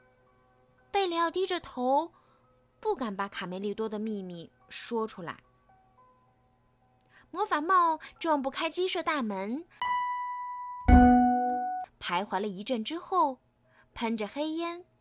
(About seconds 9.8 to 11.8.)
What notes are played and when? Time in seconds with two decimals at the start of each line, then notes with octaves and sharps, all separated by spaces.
9.82 B5
10.88 B3 D4 F#5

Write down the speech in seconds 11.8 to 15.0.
徘徊了一阵之后，喷着黑烟